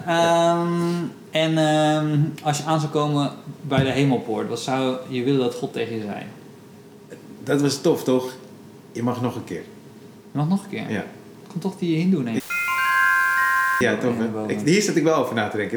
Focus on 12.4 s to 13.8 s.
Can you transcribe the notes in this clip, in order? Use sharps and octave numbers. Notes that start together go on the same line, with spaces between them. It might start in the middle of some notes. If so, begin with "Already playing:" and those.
F6 C7 D#7
C6 D7 F7
G6
C6 G#6
F6 G#6
F6 G#6
C6 G6 A#6
C6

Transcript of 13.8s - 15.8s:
ja tof. hè? Ik, hier zat ik wel over na te denken.